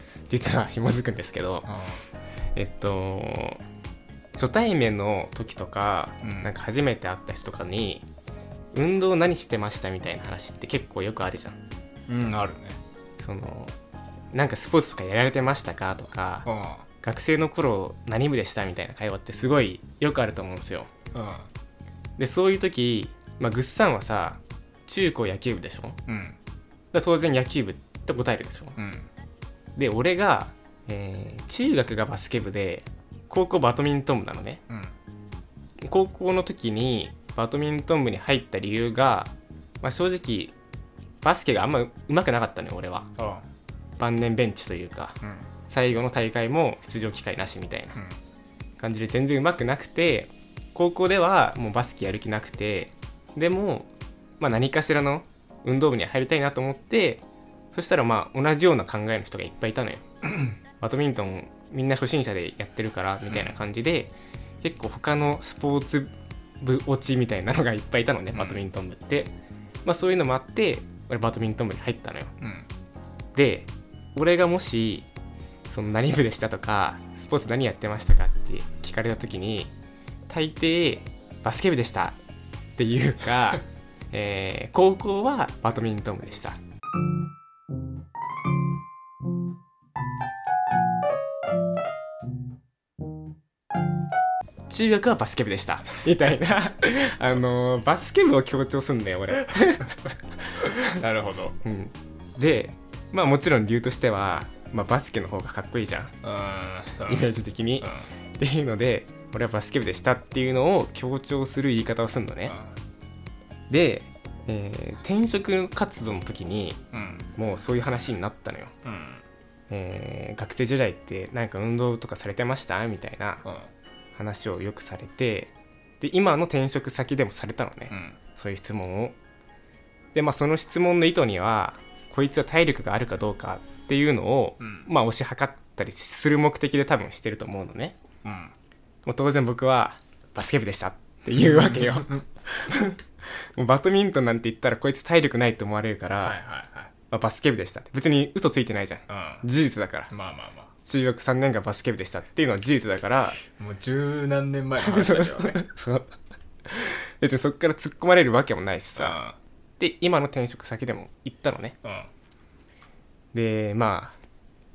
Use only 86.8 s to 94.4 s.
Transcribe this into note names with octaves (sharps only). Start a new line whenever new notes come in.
D#6
G2 D3 F3 D6 E6
E2 C3 D#3
A#5
B5
C6
C#6
D#2 C#3 F3 C6 D6
C2 C3 F3
C#2 B2 A5 B5
G5 A5
F#5 G#5
A5
C2 A#2 F3 F#5 G#5
D5
C#5 D#5
F5
G#2 F3 D5 E5
E5
D#5 F5
C#2 B2
D#2 D#3
G#5
G2 D3 F3 F5 G5
E5 F#5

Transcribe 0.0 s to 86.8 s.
実は紐づくんですけどあえっと初対面の時とか、うん。なんか初めて会った人とかに運動何してました？みたいな話って結構よくあるじゃん。うんあるね。そのなんかスポーツとかやられてましたかとかあ学生の頃何部でした？みたいな会話ってすごいよくあると思うんですよ。あでそういう時、まあ、ぐっさんはさ中高野球部でしょ？うん。ら当然野球部って答えるでしょ。うん。で俺が、えー中学がバスケ部で高校バドミントン部なのね。うん。高校の時にバドミントン部に入った理由が、まあ、正直バスケがあんまうまくなかったのよ俺は。あ。晩年ベンチというか。うん。最後の大会も出場機会なしみたいな。うん。感じで全然うまくなくて高校ではもうバスケやる気なくてでも、まあ、何かしらの運動部には入りたいなと思ってそしたらまあ同じような考えの人がいっぱいいたのよ。バドミントンみんな初心者でやってるからみたいな感じで、結構他のスポーツ部落ちみたいなのがいっぱいいたのねうん。バドミントン部って、まあそういうのもあって俺バドミントン部に入ったのよ。うん。で俺がもしその何部でしたとかスポーツ何やってましたかって聞かれた時に大抵バスケ部でしたっていうか、えー高校はバドミントン部でした。